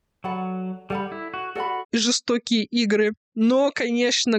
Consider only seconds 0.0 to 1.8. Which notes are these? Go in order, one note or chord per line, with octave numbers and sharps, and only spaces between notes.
F#3 A4 D5 F#5 B5
G3 A4 D5 F#5 B5
E4
F#4
F#4 A4 D5 F#5 B5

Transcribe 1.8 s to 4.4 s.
жестокие игры. Но, конечно,